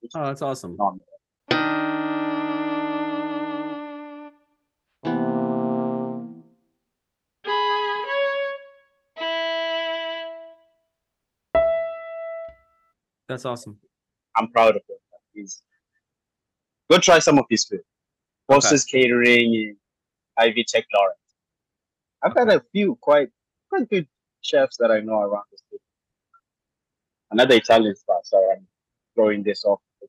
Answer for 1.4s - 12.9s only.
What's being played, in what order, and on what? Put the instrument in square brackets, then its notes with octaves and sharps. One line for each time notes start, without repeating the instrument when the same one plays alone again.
[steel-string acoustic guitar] D#3 [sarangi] D4
[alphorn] C3 [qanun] E3 B3 [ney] A#3
[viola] G#4 B5
C#5
[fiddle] E4
[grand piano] E5